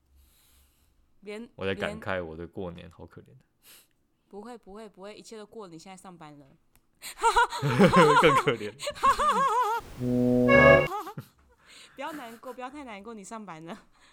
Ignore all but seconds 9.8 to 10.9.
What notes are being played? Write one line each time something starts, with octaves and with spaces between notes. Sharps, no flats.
B2
D2 C#5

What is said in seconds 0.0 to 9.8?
连我在感慨我的过年好可怜。不会不会不会，一切都过了。你现在上班了，更可怜。